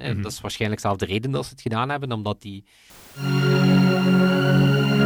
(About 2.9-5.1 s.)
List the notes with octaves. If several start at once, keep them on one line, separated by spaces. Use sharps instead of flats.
C#3 F#3 F6
F#6
C#3 G#3 F6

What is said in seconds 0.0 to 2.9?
En Mhm. Dat is waarschijnlijk zelf de reden dat ze het gedaan hebben, omdat die,